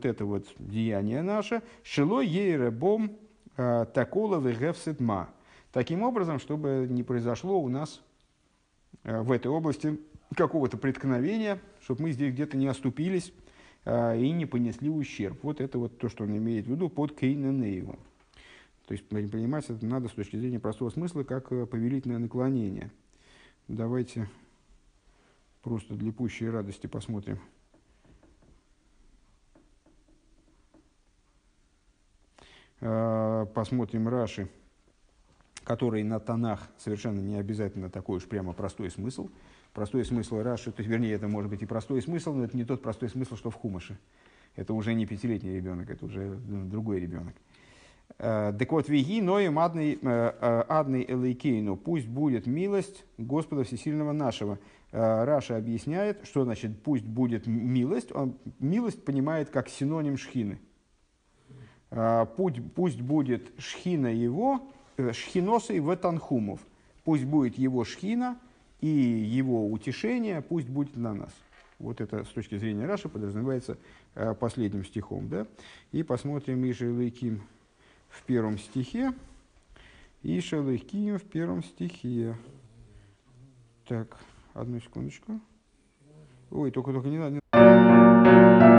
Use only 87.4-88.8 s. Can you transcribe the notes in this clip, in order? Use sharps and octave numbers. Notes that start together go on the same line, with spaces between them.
A#2 F#3 D5
A#2 F#3
A#2 F#3
A#2 E5